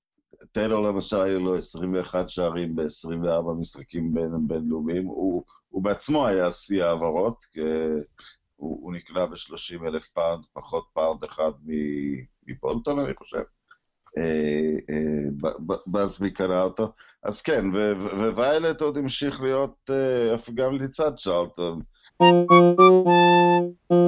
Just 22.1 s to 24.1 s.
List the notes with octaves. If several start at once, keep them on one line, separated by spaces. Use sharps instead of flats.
F3 A#5
F3 C#6
F#3 D6
F3 A5
F3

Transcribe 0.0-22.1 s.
טיילור למשל היו לו 21 שערים ב-24 משחקים בין, בינלאומיים, הוא, הוא בעצמו היה שיא העברות, הוא, הוא נקלע ב-30 אלף פאונד, פחות פאונד אחד מבולטון אני חושב. בסבי אה, אה, קנה אותו, אז כן, וויילט עוד המשיך להיות אה, גם לצד צ'רלטון,